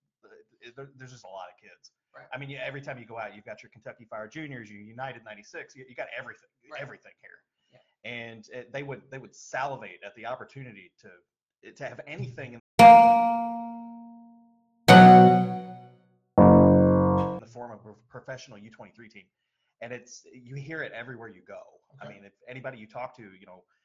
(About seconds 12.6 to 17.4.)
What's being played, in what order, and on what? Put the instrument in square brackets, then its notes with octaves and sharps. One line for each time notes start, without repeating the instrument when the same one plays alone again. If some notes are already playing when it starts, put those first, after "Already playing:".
[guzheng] A#3
B2 F#3 F#5
[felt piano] F#1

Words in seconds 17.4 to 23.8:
the form of a professional U23 team, and it's you hear it everywhere you go. I mean, if anybody you talk to, you know,